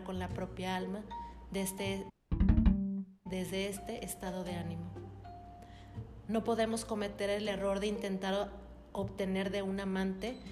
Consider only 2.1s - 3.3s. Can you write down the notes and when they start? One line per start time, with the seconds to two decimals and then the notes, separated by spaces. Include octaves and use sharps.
2.32 E4
2.40 G3
2.49 D#4
2.57 A3
2.66 G3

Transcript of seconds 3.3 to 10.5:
desde este estado de ánimo. No podemos cometer el error de intentar obtener de un amante